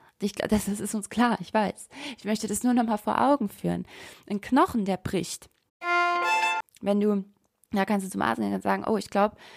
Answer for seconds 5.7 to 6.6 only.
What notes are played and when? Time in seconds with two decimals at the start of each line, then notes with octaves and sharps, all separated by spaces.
5.83 F4
6.24 A5